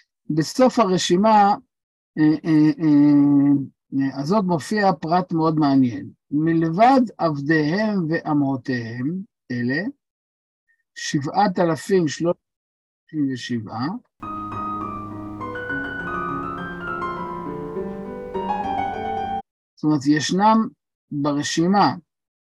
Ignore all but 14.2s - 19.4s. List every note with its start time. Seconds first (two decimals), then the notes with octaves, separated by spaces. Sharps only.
14.22 G#2 D#6
14.52 G#2 D#6
14.81 G#2 D6
15.11 G#2
15.40 B3 C6
15.55 F#6
15.69 C#3 F#6
15.84 F#6
15.99 F3 F#6
16.07 D#6
16.14 D6
16.28 C#3 D#6
16.43 E6
16.58 F3 G6
16.80 F6
16.87 F3 E6
17.02 C6
17.16 F3 B5
17.46 D3
17.76 G3
18.05 B3
18.34 G3 A#5
18.49 G#5
18.64 F#2 G5
18.78 F#5
18.93 A3 G5
19.05 F#5
19.17 G5
19.23 A3